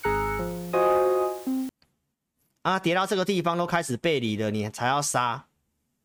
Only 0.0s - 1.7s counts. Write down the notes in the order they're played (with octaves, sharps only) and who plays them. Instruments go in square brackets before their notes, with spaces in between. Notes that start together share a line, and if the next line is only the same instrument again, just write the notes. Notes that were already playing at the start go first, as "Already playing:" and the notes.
[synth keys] G#1 G#4 A#5 E6 F#6 C#7
F3
F4 F#4 C5 D#5 G#5 D#6
C4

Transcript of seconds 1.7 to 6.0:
啊，跌到这个地方都开始背离了，你才要杀。